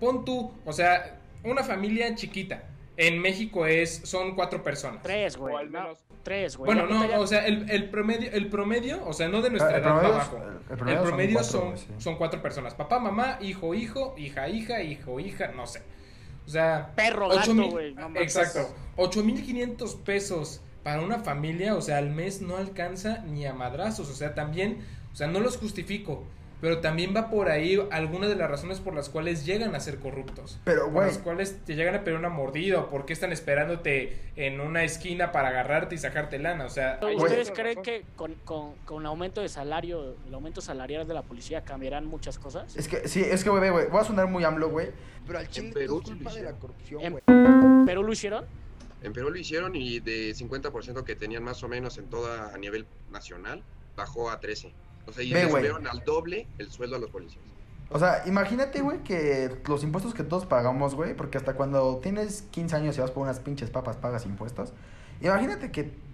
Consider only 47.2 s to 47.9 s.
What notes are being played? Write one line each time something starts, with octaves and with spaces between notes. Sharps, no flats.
B3
C4
C4